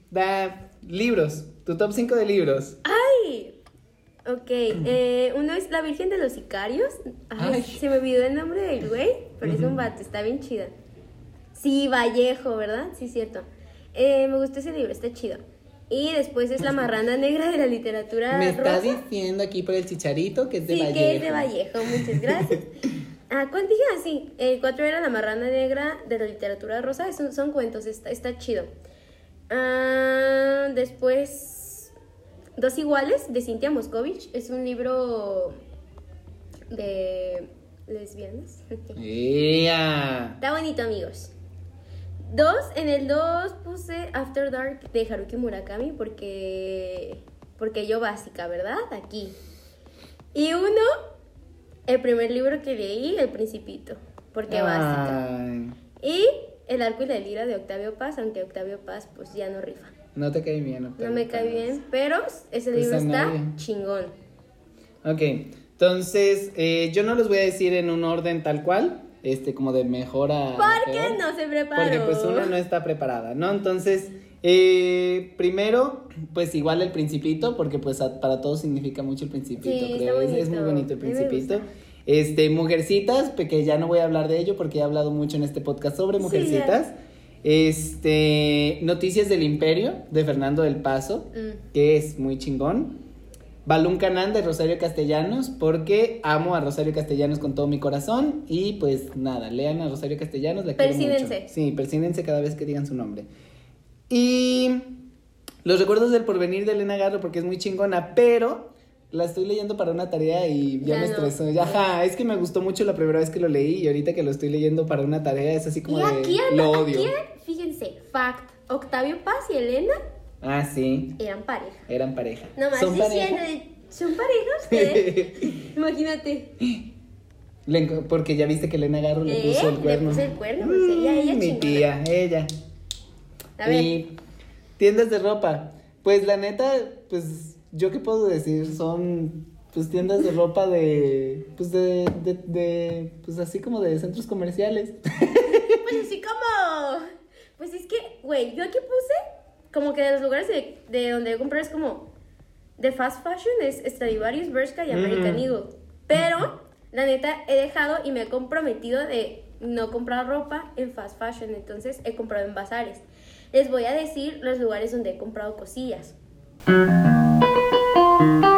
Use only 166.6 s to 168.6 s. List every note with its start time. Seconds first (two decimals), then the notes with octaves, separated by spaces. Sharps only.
166.68 F#3
166.88 F2
167.05 D#2
167.42 B4
167.56 B4
167.73 B4
167.96 F4
168.20 D#3
168.43 G4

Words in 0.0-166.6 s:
Da libros. Tu top 5 de libros. Ay. Ok, eh, uno es La Virgen de los Sicarios. Ay, Ay. se me olvidó el nombre del güey, pero es un vato, está bien chida. Sí, Vallejo, ¿verdad? Sí, cierto. Eh, me gustó ese libro, está chido. Y después es La Marrana Negra de la literatura me está rosa. diciendo aquí por el chicharito que es de sí, Vallejo. que es de Vallejo, muchas gracias. ah, ¿cuál dije así? El cuatro era La Marrana Negra de la literatura rosa, son, son cuentos, está, está chido. Ah, después, Dos Iguales de Cintia Moscovich, es un libro de lesbianas. ¡Ea! Está bonito, amigos. Dos, en el 2 puse After Dark de Haruki Murakami porque porque yo básica, ¿verdad? Aquí. Y uno, el primer libro que leí, El Principito, porque básica. Ay, Y El arco y la lira de Octavio Paz, aunque Octavio Paz pues ya no rifa. no te cae bien. No Octavio me cae Paz. bien, pero ese Pues libro está nadie. chingón. Ok, entonces eh, yo no los voy a decir en un orden tal cual, este como de mejor a ¿Por qué no se preparó? Porque pues uno no está preparada, ¿no? Entonces, eh, primero, pues igual el principito, porque pues a- para todos significa mucho el principito, Sí, creo. está Es, es muy bonito. el principito. Este, Mujercitas, que ya no voy a hablar de ello porque he hablado mucho en este podcast sobre Sí, Mujercitas. Este, Noticias del Imperio de Fernando del Paso, Mm. que es muy chingón. Balún Canán de Rosario Castellanos, porque amo a Rosario Castellanos con todo mi corazón. Y pues nada, lean a Rosario Castellanos, la quiero Persínense. mucho. Sí, persínense cada vez que digan su nombre. Y Los recuerdos del porvenir de Elena Garro, porque es muy chingona, pero la estoy leyendo para una tarea y ya, Ya me no. estresó. Ya, ajá, es que me gustó mucho la primera vez que lo leí y ahorita que lo estoy leyendo para una tarea es así como Y de aquí, lo odio. fíjense, fact, Octavio Paz y Elena Ah, sí, eran pareja. eran pareja. No más ¿Son diciendo, pareja? de- ¿son parejas? ¿Qué? Imagínate. Le enco- Porque ya viste que Elena Garro le ¿Eh? puso el Le cuerno. puso el cuerno, pues ella, ella Mm, Mi tía, ella. A ver. Y tiendas de ropa. Pues la neta, pues yo qué puedo decir, son pues tiendas de ropa de pues de, de, de pues así como de centros comerciales. Pues así como. Pues es que, güey, yo aquí puse como que de los lugares de, de donde yo comprar es como. De fast fashion es Stradivarius, Bershka y American. Eagle. Pero, la neta, he dejado y me he comprometido de no comprar ropa en fast fashion. Entonces, he comprado en bazares. Les voy a decir los lugares donde he comprado cosillas.